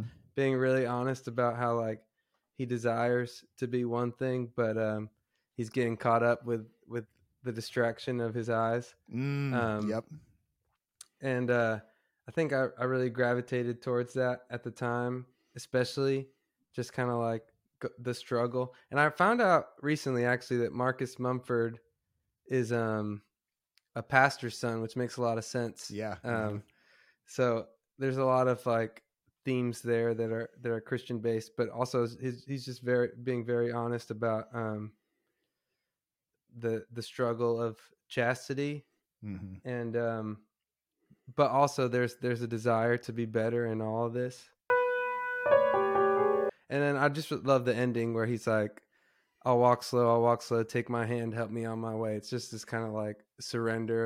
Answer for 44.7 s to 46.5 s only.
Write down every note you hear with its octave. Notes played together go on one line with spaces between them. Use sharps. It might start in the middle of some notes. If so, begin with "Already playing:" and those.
Already playing: B4
D5
C#5
G4
G4
G#4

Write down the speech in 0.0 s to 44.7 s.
of being really honest about how like he desires to be one thing, but um, he's getting caught up with with the distraction of his eyes. Mm, um, yep. And uh, I think I, I really gravitated towards that at the time, especially just kind of like the struggle. And I found out recently, actually, that Marcus Mumford is um a pastor's son, which makes a lot of sense. Yeah. Um, so there's a lot of like themes there that are that are Christian based, but also he's he's just very being very honest about um, the the struggle of chastity, mm-hmm. and um, but also there's there's a desire to be better in all of this.